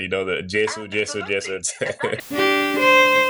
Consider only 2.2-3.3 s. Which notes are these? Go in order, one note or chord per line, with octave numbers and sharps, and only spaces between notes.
D4 G4
C5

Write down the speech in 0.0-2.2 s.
you know, the Jesus, Jesus. Absolutely. And that